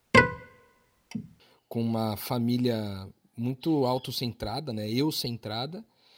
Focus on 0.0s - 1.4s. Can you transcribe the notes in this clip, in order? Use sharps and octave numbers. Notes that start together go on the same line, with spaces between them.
B4 C5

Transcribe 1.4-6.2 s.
com uma família muito autocentrada, né? Eu-centrada,